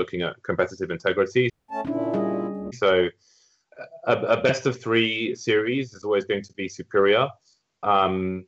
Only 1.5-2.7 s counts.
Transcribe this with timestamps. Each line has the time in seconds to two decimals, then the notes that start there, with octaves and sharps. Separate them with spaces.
1.71 A3 C#4 A5
1.85 A#2 C#4 D4 E4
2.14 G3 G#4 D#5
2.57 D2 A#2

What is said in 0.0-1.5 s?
looking at competitive integrity.